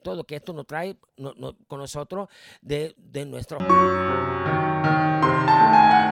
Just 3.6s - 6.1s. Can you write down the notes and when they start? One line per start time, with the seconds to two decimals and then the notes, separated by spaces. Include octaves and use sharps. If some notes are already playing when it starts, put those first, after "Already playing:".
Already playing: F#2
3.69 F#3 C#6
4.08 C3
4.46 D#3
4.84 D#3
5.22 C3 C6
5.48 A5
5.60 A3
5.73 G#5
5.83 G#5
5.91 F#5